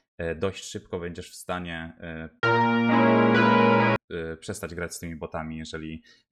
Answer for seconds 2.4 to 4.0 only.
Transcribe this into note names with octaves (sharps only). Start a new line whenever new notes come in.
A#2 A#4
G#3 C#4 E4
A#2 B4
G#3 C#4 E4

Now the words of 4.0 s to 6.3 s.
przestać grać z tymi botami, jeżeli